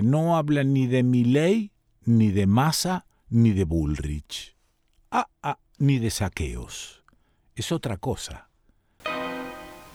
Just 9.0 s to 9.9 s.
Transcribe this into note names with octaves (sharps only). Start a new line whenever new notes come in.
F3 C4 D#4 B4 D#5